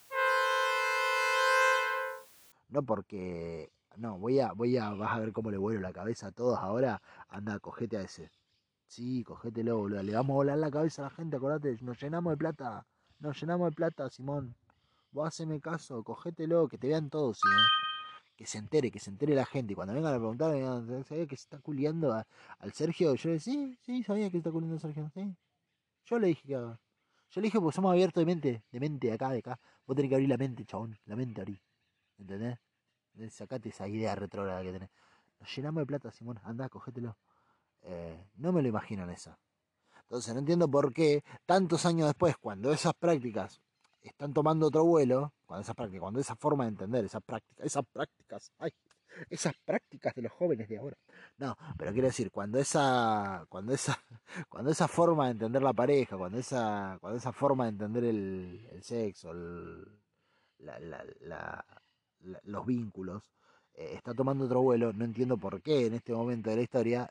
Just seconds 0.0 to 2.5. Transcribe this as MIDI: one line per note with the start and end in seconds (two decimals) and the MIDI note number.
0.13 2.20 69
0.13 2.20 71
0.13 2.20 72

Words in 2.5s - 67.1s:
No porque. No, voy a, voy a, vas a ver cómo le vuelo la cabeza a todos ahora. Anda, cogete a ese. Sí, cogételo, boludo. Le vamos a volar la cabeza a la gente, acordate. Nos llenamos de plata. Nos llenamos de plata, Simón. Vos haceme caso, cogételo, que te vean todos, ¿sí, que se entere, que se entere la gente. Y cuando vengan a preguntar, ¿sabía que se está culiando al Sergio? Yo le decía, sí, sí, sabía que se está culiando al Sergio, sí. Yo le dije que haga. Yo le dije, porque somos abiertos de mente, de mente, de acá, de acá. Vos tenés que abrir la mente, chabón. La mente abrí. ¿Entendés? Sacate esa idea retrógrada que tenés. Nos llenamos de plata, Simón. Anda, cogételo. Eh, no me lo imagino en esa. Entonces no entiendo por qué tantos años después, cuando esas prácticas están tomando otro vuelo, cuando esas prácticas, cuando esa forma de entender, esas prácticas, esas prácticas, ay, esas prácticas de los jóvenes de ahora. No, pero quiero decir, cuando esa, cuando esa, cuando esa forma de entender la pareja, cuando esa, cuando esa forma de entender el, sexo, los vínculos, eh, está tomando otro vuelo, no entiendo por qué en este momento de la historia